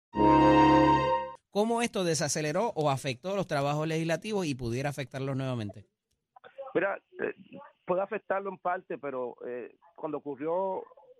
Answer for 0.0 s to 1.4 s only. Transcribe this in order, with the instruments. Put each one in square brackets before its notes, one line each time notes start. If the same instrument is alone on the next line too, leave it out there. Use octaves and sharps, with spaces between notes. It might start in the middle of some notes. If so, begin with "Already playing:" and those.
[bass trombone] C#2 [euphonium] G#2 [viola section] C5 A#5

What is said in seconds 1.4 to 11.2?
¿Cómo esto desaceleró o afectó los trabajos legislativos y pudiera afectarlos nuevamente? Mira, eh, puede afectarlo en parte, pero eh, cuando ocurrió